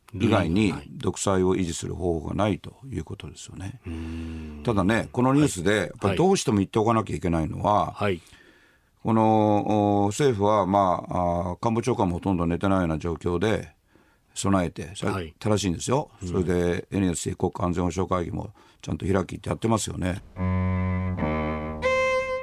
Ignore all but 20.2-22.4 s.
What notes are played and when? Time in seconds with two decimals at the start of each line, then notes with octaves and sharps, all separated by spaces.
20.37 F#2
21.18 D#2
21.82 C5